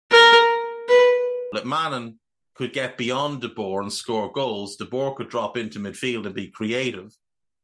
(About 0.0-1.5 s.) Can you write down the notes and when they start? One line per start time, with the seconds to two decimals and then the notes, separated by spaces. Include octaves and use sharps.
0.11 A#4
0.89 B4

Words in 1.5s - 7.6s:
Litmanen could get beyond De Boer and score goals. De Boer could drop into midfield and be creative.